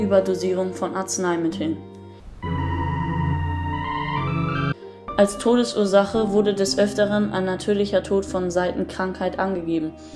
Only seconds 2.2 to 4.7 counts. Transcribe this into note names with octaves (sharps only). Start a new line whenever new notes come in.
F2 C#3 E3 B5
A#5
A#5
A#5
F2 D3
B5
C6
B5
C6
F#2 C#3 E3 D6
E6
E6
F6
G6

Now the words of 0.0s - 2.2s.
Überdosierung von Arzneimitteln.